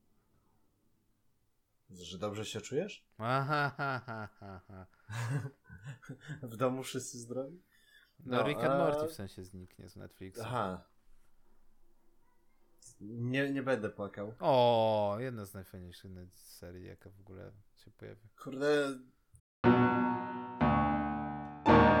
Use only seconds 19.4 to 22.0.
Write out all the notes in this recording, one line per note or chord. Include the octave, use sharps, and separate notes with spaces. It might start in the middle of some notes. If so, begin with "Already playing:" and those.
B2 F#3
D2
D#2 G#2 D#3 D4 A5